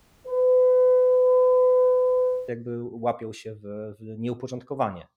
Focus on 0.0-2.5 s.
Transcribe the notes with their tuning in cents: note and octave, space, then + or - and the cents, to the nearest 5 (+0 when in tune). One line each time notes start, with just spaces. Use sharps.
B4 +35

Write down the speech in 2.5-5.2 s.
jakby łapią się w, w nieuporządkowanie,